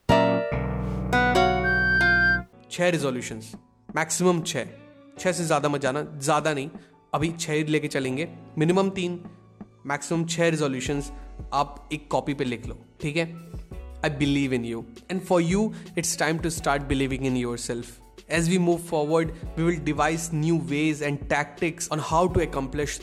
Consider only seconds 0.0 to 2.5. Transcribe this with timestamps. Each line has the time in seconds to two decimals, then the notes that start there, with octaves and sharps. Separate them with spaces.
0.09 A#2 F#3 C#4 A#4 D5 E5
0.52 B1 D3
1.13 B3 F#6
1.35 F#4 C#5 F5 F#5
1.64 G6
2.01 F4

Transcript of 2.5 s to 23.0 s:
छह रेजोल्यूशन मैक्सिमम छह. छह से ज़्यादा मत जाना, ज़्यादा नहीं अभी छह लेके चलेंगे। मिनिमम तीन मैक्सिमम छह रिजोल्यूशन आप एक कॉपी पे लिख लो ठीक है? I believe in you and for you it's time to start believing in your self As we move forward, we will devise new ways and tactics on how to accomplish